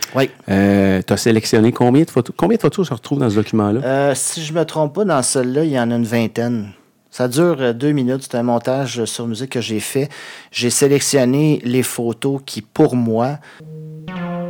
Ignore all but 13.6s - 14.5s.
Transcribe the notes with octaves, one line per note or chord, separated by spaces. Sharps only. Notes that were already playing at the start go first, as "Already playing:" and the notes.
Already playing: D#3
F#3
F3